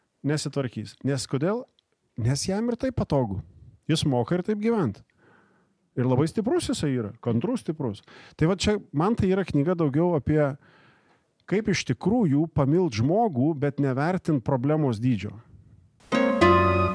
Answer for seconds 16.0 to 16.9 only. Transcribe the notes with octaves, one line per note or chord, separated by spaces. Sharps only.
G#3 A#3 C4 C#5
F#2 F4 D5 E5 D#6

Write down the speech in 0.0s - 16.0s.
nesitvarkys. Nes kodėl? Nes jam ir taip patogu. Jis moka ir taip gyventi. Ir labai stiprus jisai yra, kantrus stiprus. Tai va čia man tai yra knyga daugiau apie kaip iš tikrųjų pamilt žmogų, bet nevertint problemos dydžio.